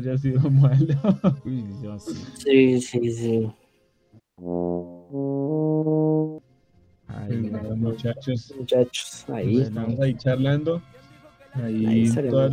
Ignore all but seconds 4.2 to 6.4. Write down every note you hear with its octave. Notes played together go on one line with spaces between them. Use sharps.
F2
C#3
D#3
D#3